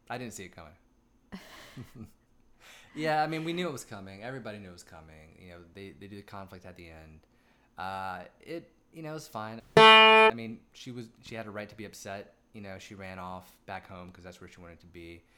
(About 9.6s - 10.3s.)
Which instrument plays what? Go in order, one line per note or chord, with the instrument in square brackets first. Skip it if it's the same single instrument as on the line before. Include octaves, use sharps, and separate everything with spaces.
[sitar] A3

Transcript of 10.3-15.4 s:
I mean, she was she had a right to be upset. You know, she ran off back home because that's where she wanted to be.